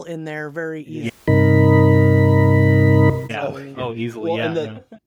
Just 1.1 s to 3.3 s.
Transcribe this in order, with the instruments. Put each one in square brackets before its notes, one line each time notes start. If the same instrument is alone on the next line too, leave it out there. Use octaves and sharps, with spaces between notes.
[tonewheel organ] G2 C3 D#4 A#4 B5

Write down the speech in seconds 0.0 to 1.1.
in there very easily.